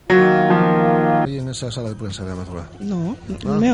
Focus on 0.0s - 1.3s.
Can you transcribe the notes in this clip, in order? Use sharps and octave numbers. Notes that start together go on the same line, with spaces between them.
D#3 F#3 A#3 F4
F3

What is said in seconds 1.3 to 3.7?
ahí en esa sala de prensa de Amadora? No, no Ah. me